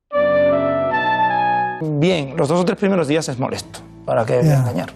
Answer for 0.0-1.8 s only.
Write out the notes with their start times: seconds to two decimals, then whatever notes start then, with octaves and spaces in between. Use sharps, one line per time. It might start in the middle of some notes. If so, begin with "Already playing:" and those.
0.13 F#2 C#3 F#3 B3 D4 D5
0.51 E5
0.89 B2 F#3 B3 D#4 A5
1.28 G#5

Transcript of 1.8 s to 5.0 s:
bien. Los dos o tres primeros días es molesto. ¿Para a Ya, engañar?